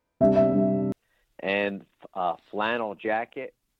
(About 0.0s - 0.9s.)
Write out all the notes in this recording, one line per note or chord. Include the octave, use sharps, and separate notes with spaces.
C3 G3 D4 E5
E5
C3 G3 D4